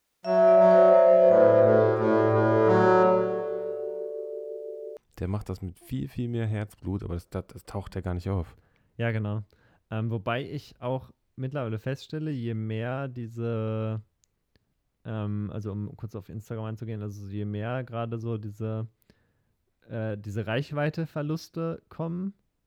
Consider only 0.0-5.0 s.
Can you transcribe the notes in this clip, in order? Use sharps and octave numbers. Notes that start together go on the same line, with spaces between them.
F#3 E5
D5
F#3
C5
F#3 C5
B4
A2 B4
A4
F#4
A2 G4
F#4
A2 D5
A4
A2
F#3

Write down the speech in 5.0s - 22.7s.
der macht das mit viel, viel mehr Herzblut, aber das, das, das taucht ja gar nicht auf. Ja, genau. Ähm, wobei ich auch mittlerweile feststelle, je mehr diese, ähm, also um kurz auf Instagram einzugehen, also je mehr gerade so diese äh, diese Reichweiteverluste kommen,